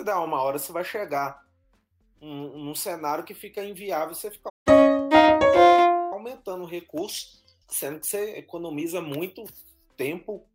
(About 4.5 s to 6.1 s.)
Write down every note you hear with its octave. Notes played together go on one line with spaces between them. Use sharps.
C#4 D#5
D#4 F5
D#5
C#5
F4 C5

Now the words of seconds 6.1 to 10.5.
aumentando o recurso, sendo que você economiza muito tempo